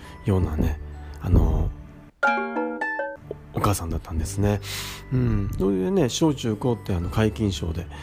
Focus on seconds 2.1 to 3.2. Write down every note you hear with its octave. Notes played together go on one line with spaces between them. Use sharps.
A#3 C#5 G#5 F6
G4
D#4 B4 A#5
A5
C#5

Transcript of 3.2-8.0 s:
お母さんだったんですね。うん、それでね小中高ってあの皆勤賞で。